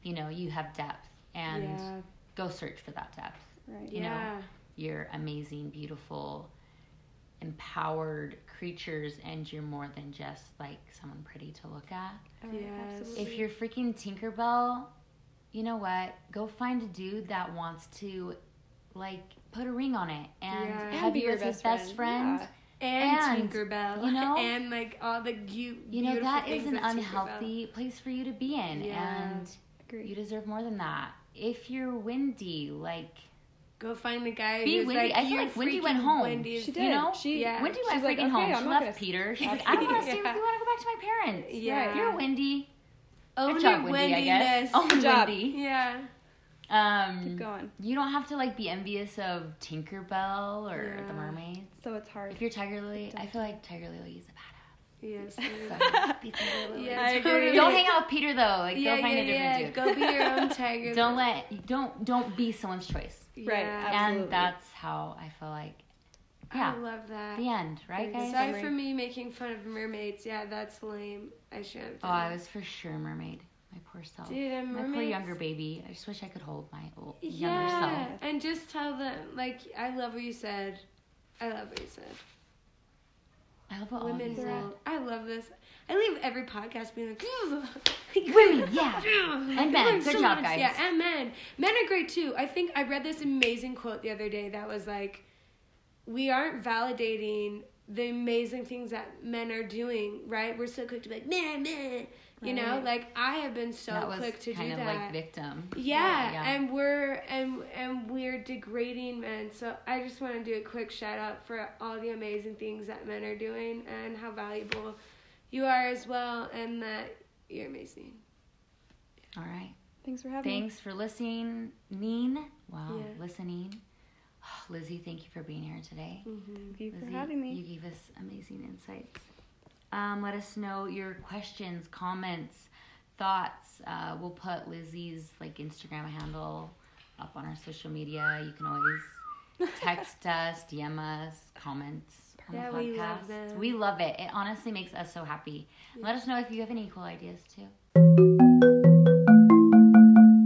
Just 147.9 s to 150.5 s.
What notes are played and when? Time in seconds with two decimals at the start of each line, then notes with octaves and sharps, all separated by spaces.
147.96 E3
148.18 F#4
148.40 B3
148.62 B4
148.84 E3
149.06 B4
149.28 A3
149.50 E4
149.72 A3
149.94 A3
150.16 A3